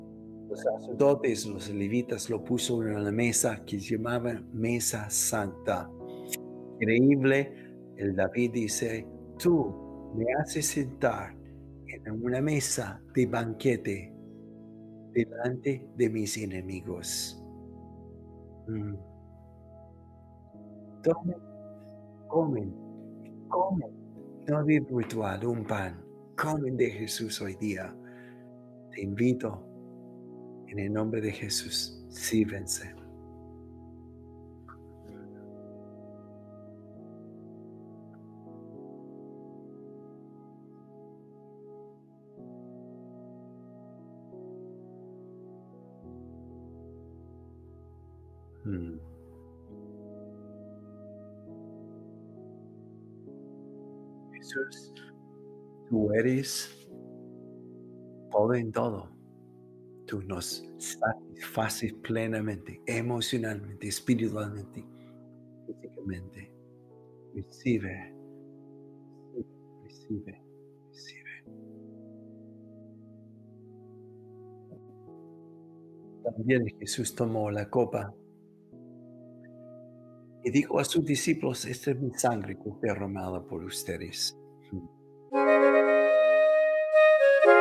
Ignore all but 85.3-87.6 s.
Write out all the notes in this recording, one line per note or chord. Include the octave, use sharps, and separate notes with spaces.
C#4 G#4 C5 G#5
D#5
C#5
D#5
D#5
D#5
C#5
D#5
F4 G#4 C#5